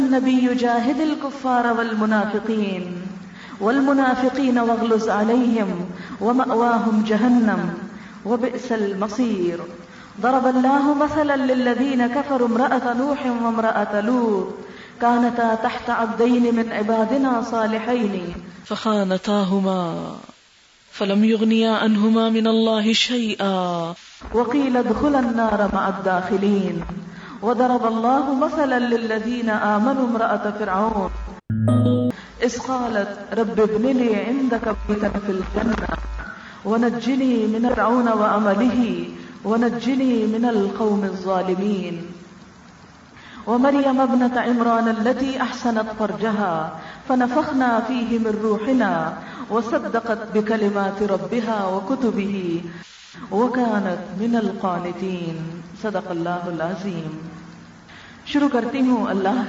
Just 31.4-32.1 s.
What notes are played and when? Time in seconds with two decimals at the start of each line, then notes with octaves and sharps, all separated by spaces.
31.50 A2
31.68 B3 D#5
31.85 B3